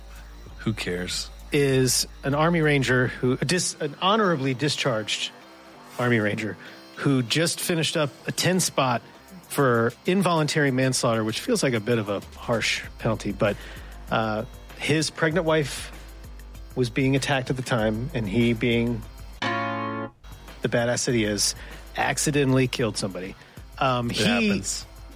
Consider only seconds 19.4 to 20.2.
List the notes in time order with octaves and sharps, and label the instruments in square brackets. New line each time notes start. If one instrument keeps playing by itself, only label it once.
[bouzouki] A2 C#4 F4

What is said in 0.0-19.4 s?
Who cares? is an army ranger who a dis, an honorably discharged army ranger who just finished up a 10 spot for involuntary manslaughter which feels like a bit of a harsh penalty but uh, his pregnant wife was being attacked at the time and he being